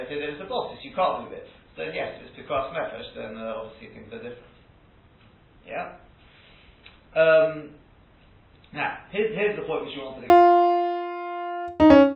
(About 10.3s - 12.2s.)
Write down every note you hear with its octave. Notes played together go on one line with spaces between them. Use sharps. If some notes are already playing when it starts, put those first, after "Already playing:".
Already playing: F4
D#4
C#4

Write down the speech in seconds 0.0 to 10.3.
next day, then it's a bosses, you can't move it. So then yes, if it's Pekras Mefesh, then uh, obviously things are different. Yeah. Um, now, here's, here's the point which we wanted to